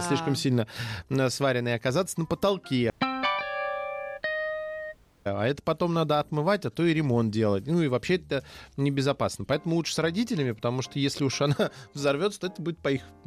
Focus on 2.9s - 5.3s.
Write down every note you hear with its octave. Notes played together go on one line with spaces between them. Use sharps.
C4 G5 E6
D5 F#5 G5 B5 D6
C#5 D5 G5
D#5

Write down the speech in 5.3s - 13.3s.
А это потом надо отмывать, а то и ремонт делать. Ну и вообще это небезопасно. Поэтому лучше с родителями, потому что если уж она взорвется, то это будет по их